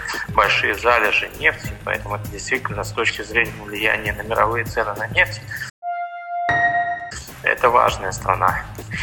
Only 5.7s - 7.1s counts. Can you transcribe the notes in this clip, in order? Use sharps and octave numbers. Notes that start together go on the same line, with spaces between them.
F5
A#6